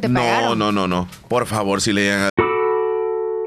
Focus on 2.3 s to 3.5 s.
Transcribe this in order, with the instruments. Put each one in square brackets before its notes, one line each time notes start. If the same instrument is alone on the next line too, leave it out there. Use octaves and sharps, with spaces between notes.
[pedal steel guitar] F#4 A4 B5 D6 E6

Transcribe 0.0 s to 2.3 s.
te No, pagaron. no, no, no. Por favor, si le llegan a